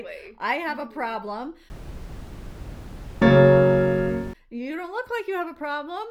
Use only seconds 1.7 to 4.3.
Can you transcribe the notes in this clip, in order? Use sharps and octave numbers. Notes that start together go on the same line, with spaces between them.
C#3 F#3 A#3 C#5 A6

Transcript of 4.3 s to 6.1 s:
You don't look like you have a problem.